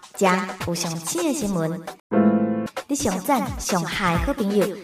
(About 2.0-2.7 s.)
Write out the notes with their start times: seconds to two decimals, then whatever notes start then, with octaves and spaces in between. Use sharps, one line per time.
2.11 A2 E3 G#3 A3 C4 F4